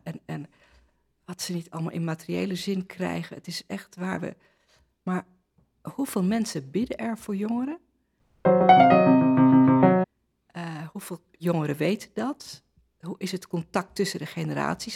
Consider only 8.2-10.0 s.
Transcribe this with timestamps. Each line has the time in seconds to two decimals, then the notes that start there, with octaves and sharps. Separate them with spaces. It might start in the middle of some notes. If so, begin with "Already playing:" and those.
8.45 F#3 C5
8.60 F#3
8.69 F#5
8.76 C3 F5
8.90 F#3 D#5
9.06 C3
9.21 C3
9.37 C3
9.52 C3
9.67 C3
9.83 F#3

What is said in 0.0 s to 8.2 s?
En, en wat ze niet allemaal in materiële zin krijgen. Het is echt waar we. Maar hoeveel mensen bidden er voor jongeren?